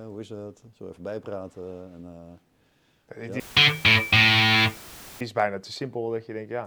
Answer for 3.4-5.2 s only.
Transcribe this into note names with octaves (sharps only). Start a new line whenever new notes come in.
D3
A2
A2